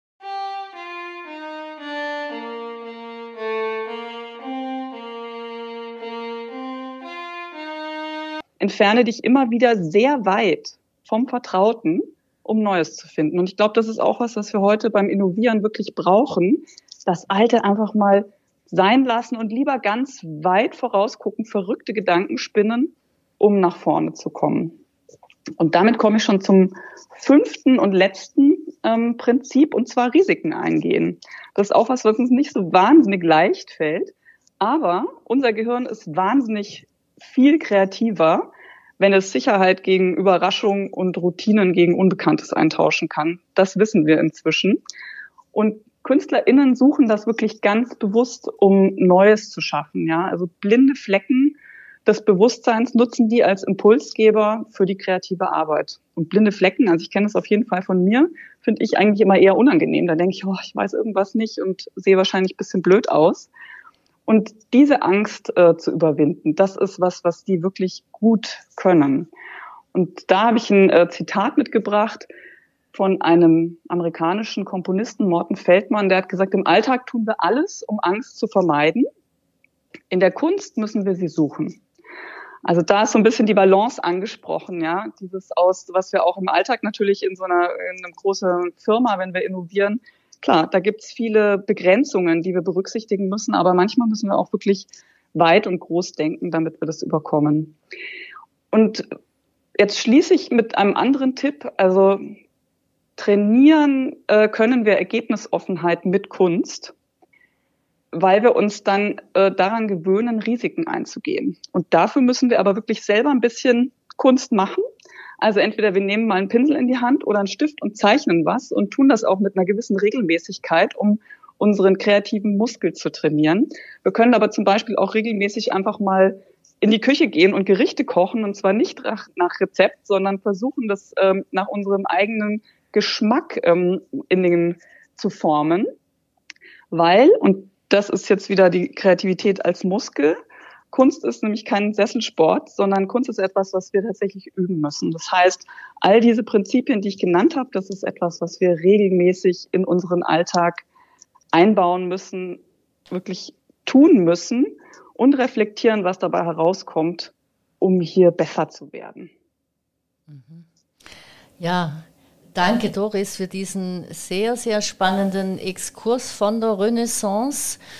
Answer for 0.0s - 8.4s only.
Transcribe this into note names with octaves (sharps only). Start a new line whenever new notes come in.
G4
F4
D#4
D4
A#3
A#3
A3
A#3
C4
A#3
A#3
C4
F4
D#4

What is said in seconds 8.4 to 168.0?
entferne dich immer wieder sehr weit vom Vertrauten, um Neues zu finden. Und ich glaube, das ist auch was, was wir heute beim Innovieren wirklich brauchen. Das Alte einfach mal sein lassen und lieber ganz weit vorausgucken, verrückte Gedanken spinnen, um nach vorne zu kommen. Und damit komme ich schon zum fünften und letzten ähm, Prinzip, und zwar Risiken eingehen. Das ist auch was, was uns nicht so wahnsinnig leicht fällt, aber unser Gehirn ist wahnsinnig viel kreativer, wenn es Sicherheit gegen Überraschung und Routinen gegen Unbekanntes eintauschen kann. Das wissen wir inzwischen. Und KünstlerInnen suchen das wirklich ganz bewusst, um Neues zu schaffen. Ja, also blinde Flecken des Bewusstseins nutzen die als Impulsgeber für die kreative Arbeit. Und blinde Flecken, also ich kenne es auf jeden Fall von mir, finde ich eigentlich immer eher unangenehm. Da denke ich, oh, ich weiß irgendwas nicht und sehe wahrscheinlich ein bisschen blöd aus. Und diese Angst äh, zu überwinden, das ist was, was die wirklich gut können. Und da habe ich ein äh, Zitat mitgebracht von einem amerikanischen Komponisten, Morten Feldmann, der hat gesagt, im Alltag tun wir alles, um Angst zu vermeiden. In der Kunst müssen wir sie suchen. Also da ist so ein bisschen die Balance angesprochen, ja. Dieses aus, was wir auch im Alltag natürlich in so einer, in einer großen Firma, wenn wir innovieren, klar, da gibt's viele Begrenzungen, die wir berücksichtigen müssen, aber manchmal müssen wir auch wirklich weit und groß denken, damit wir das überkommen. Und jetzt schließe ich mit einem anderen Tipp. Also trainieren äh, können wir Ergebnisoffenheit mit Kunst, weil wir uns dann äh, daran gewöhnen, Risiken einzugehen. Und dafür müssen wir aber wirklich selber ein bisschen Kunst machen. Also entweder wir nehmen mal einen Pinsel in die Hand oder einen Stift und zeichnen was und tun das auch mit einer gewissen Regelmäßigkeit, um unseren kreativen Muskel zu trainieren. Wir können aber zum Beispiel auch regelmäßig einfach mal in die Küche gehen und Gerichte kochen und zwar nicht nach, Rezept, sondern versuchen das ähm, nach unserem eigenen Geschmack ähm, in den zu formen, weil und das ist jetzt wieder die Kreativität als Muskel. Kunst ist nämlich kein Sesselsport, sondern Kunst ist etwas, was wir tatsächlich üben müssen. Das heißt, all diese Prinzipien, die ich genannt habe, das ist etwas, was wir regelmäßig in unseren Alltag einbauen müssen, wirklich tun müssen und reflektieren, was dabei herauskommt, um hier besser zu werden. Ja, danke Doris für diesen sehr, sehr spannenden Exkurs von der Renaissance